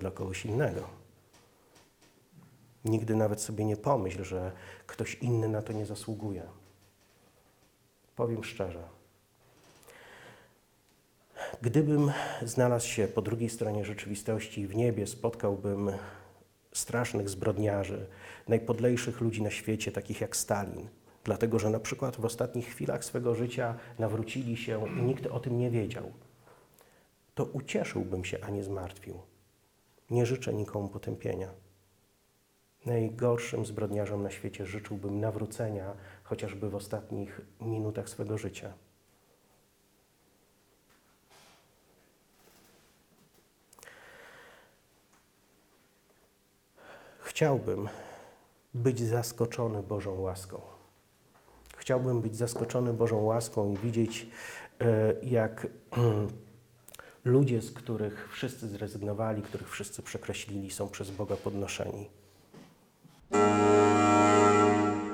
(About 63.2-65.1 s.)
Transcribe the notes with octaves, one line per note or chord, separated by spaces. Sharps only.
G#2 G3 G#3 A#3